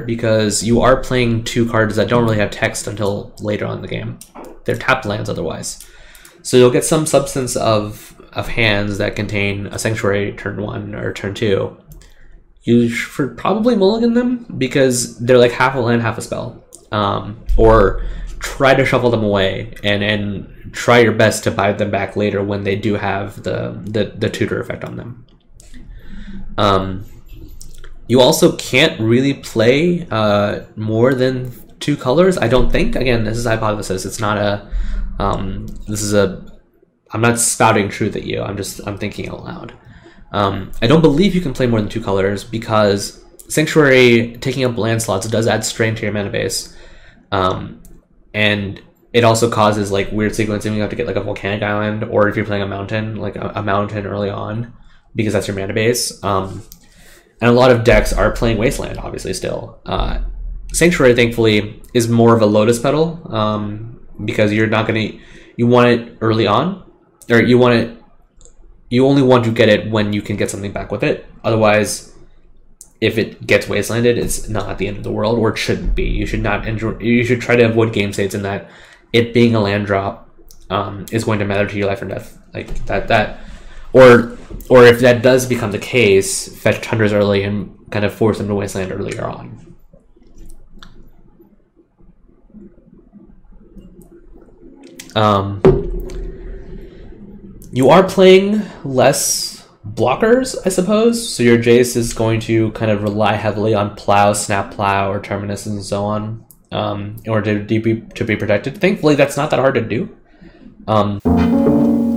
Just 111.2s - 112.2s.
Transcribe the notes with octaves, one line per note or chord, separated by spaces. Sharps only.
F2 A#3
C#4
D3 A3 D4
A#3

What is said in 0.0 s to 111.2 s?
because you are playing two cards that don't really have text until later on in the game. They're tapped lands otherwise. So you'll get some substance of of hands that contain a sanctuary turn one or turn two. You should probably mulligan them because they're like half a land, half a spell. Um, or try to shuffle them away and and try your best to buy them back later when they do have the the, the tutor effect on them. Um, you also can't really play uh, more than two colors. I don't think. Again, this is a hypothesis. It's not a. Um, this is a. I'm not spouting truth at you. I'm just. I'm thinking out loud. Um, I don't believe you can play more than two colors because Sanctuary taking up land slots does add strain to your mana base, um, and it also causes like weird sequencing. You have to get like a volcanic island, or if you're playing a mountain, like a, a mountain early on, because that's your mana base. Um, and a lot of decks are playing Wasteland, obviously. Still, uh, Sanctuary, thankfully, is more of a Lotus Petal um, because you're not gonna you want it early on, or you want it. You only want to get it when you can get something back with it. Otherwise, if it gets wastelanded, it's not the end of the world, or it shouldn't be. You should not enjoy. You should try to avoid game states in that it being a land drop um, is going to matter to your life or death. Like that, that, or or if that does become the case, fetch hunters early and kind of force them to wasteland earlier on. Um, you are playing less blockers, I suppose. So your Jace is going to kind of rely heavily on plow, snap plow, or terminus, and so on um, in order to be to be protected. Thankfully, that's not that hard to do, um,